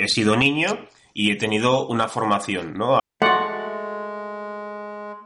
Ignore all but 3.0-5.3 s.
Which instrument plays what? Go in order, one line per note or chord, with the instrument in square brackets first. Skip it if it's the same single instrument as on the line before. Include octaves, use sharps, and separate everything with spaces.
[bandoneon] G#3 [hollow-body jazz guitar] A3 F#4 [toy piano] A4 C6 [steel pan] D5 F#5